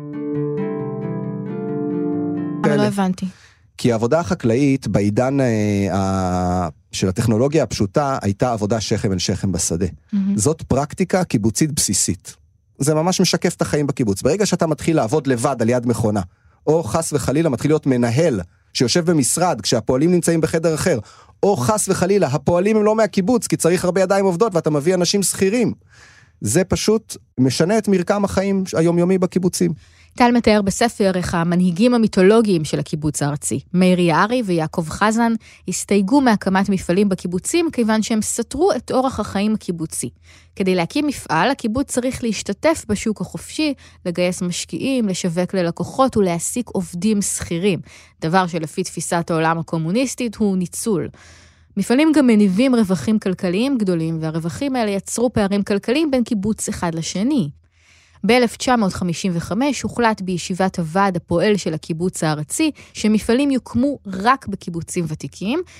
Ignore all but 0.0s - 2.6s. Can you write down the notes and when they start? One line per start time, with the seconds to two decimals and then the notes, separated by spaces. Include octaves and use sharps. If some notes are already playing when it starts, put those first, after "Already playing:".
Already playing: D3
0.13 A3 D4
0.35 D3
0.57 G3 C4 E4
0.79 C3
1.01 E3 B3 E4
1.23 E3
1.46 A3 D4 F4
1.68 D3
1.90 F3 A3 D4 F4
2.12 A2
2.35 G3 C4 E4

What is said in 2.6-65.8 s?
כאלה. לא הבנתי. כי העבודה החקלאית בעידן אה. של הטכנולוגיה הפשוטה הייתה עבודה שכם אל שכם בשדה. מהמם. זאת פרקטיקה קיבוצית בסיסית. זה ממש משקף את החיים בקיבוץ. ברגע שאתה מתחיל לעבוד לבד על יד מכונה, או חס וחלילה מתחיל להיות מנהל שיושב במשרד כשהפועלים נמצאים בחדר אחר, או חס וחלילה הפועלים הם לא מהקיבוץ כי צריך הרבה ידיים עובדות ואתה מביא אנשים שכירים. זה פשוט משנה את מרקם החיים היומיומי בקיבוצים. טל מתאר בספר איך המנהיגים המיתולוגיים של הקיבוץ הארצי, מאיר יערי ויעקב חזן, הסתייגו מהקמת מפעלים בקיבוצים כיוון שהם סתרו את אורח החיים הקיבוצי. כדי להקים מפעל, הקיבוץ צריך להשתתף בשוק החופשי, לגייס משקיעים, לשווק ללקוחות ולהעסיק עובדים שכירים, דבר שלפי תפיסת העולם הקומוניסטית הוא ניצול. מפעלים גם מניבים רווחים כלכליים גדולים, והרווחים האלה יצרו פערים כלכליים בין קיבוץ אחד לשני. ב-1955 הוחלט בישיבת הוועד הפועל של הקיבוץ הארצי שמפעלים יוקמו רק בקיבוצים ותיקים